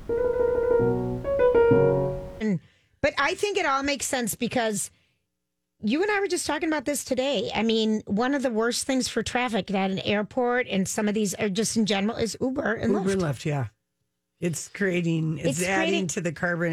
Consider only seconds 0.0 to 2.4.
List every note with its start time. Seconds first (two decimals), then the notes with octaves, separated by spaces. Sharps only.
0.09 A#4
0.17 B4
0.24 A#4
0.33 B4
0.39 A#4
0.48 B4
0.55 A#4
0.63 B4
0.71 A#4
0.79 B2 F#3
1.24 C#5
1.39 B4
1.55 A#4
1.71 C#3 F#3